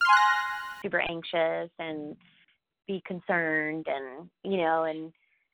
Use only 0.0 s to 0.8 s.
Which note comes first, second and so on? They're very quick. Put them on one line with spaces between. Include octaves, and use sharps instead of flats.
F6 C6 G#5 F#6 A#6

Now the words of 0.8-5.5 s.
super anxious and be concerned and you know and